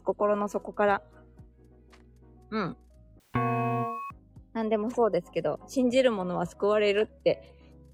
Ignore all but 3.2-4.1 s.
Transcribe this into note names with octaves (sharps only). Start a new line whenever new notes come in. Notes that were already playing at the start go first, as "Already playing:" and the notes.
B2 A#3 C#6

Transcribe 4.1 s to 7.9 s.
何でもそうですけど、信じるものは救われるって、